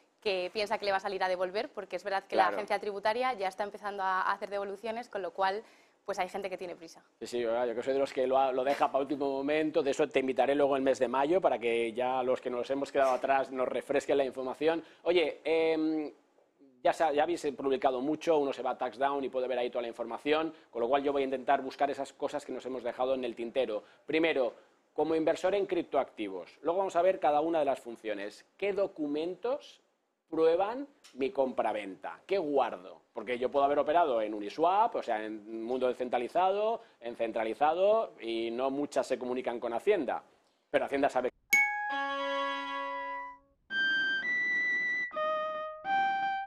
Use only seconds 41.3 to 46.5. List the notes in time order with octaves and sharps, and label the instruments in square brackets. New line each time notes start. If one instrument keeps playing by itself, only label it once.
[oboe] G#5 [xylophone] C#7
[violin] C#4 C#5
[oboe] B5
[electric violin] G6
B6
D#5
G5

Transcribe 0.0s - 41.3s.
que piensa que le va a salir a devolver, porque es verdad que Claro. la agencia tributaria ya está empezando a hacer devoluciones, con lo cual pues hay gente que tiene prisa. Sí, sí, yo que soy de los que lo, deja para último momento. De eso te invitaré luego el mes de mayo para que ya los que nos hemos quedado atrás nos refresquen la información. Oye, em, ya, ya habéis publicado mucho, uno se va a TaxDown y puede ver ahí toda la información, con lo cual yo voy a intentar buscar esas cosas que nos hemos dejado en el tintero. Primero, como inversor en criptoactivos. Luego vamos a ver cada una de las funciones. ¿Qué documentos prueban mi compra-venta? ¿Qué guardo? Porque yo puedo haber operado en Uniswap, o sea, en mundo descentralizado, en centralizado, y no muchas se comunican con Hacienda. Pero Hacienda sabe